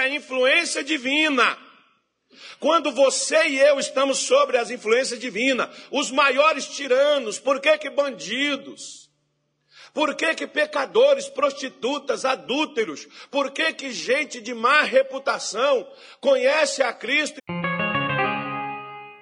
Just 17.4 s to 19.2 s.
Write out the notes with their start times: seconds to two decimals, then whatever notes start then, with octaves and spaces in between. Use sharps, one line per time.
17.49 F3
17.64 F3 C#5
17.79 G#3 C#5
17.94 C#3 C#5
18.09 C#3 C5
18.19 G4
18.24 G#3 G#4